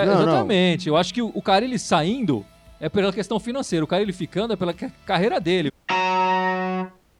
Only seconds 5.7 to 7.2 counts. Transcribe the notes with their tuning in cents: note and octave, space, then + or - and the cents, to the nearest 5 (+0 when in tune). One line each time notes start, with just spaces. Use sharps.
F#3 +0 A#5 -5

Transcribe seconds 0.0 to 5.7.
é, não, não. exatamente. Eu acho que o, o cara ele saindo é pela questão financeira. O cara ele ficando é pela ca- carreira dele.